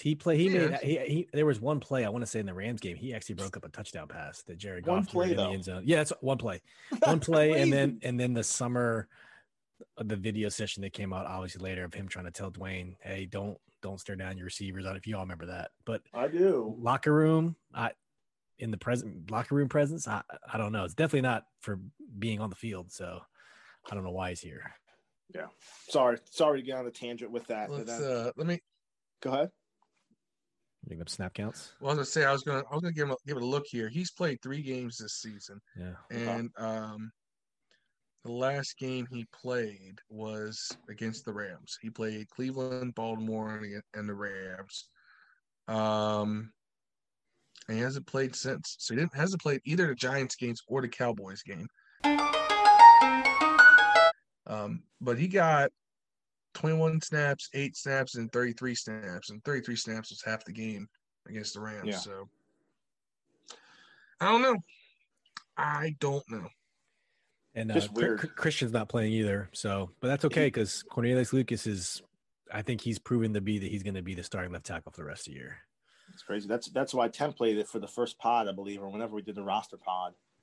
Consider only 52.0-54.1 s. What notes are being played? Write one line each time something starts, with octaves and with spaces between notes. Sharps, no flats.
D4
D6
D#5
G#4
G#5
A#5
C4
C#6
D#4
F#6
G#5
E5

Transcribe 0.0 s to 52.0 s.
He played. He, he made. He, he, There was one play I want to say in the Rams game. He actually broke up a touchdown pass that Jared Goff one play in though. the end zone. Yeah, that's one play. One play, and then and then the summer, uh, the video session that came out obviously later of him trying to tell Dwayne, "Hey, don't don't stare down your receivers." I don't know if you all remember that, but I do. Locker room, I in the present locker room presence, I I don't know. It's definitely not for being on the field. So I don't know why he's here. Yeah. Sorry. Sorry to get on the tangent with that. Let's, then, uh, let me go ahead. Making up snap counts. Well, I was gonna say I was gonna I was gonna give him a, give it a look here. He's played three games this season. Yeah. And um the last game he played was against the Rams. He played Cleveland, Baltimore, and the Rams. Um, and he hasn't played since. So he didn't hasn't played either the Giants games or the Cowboys game.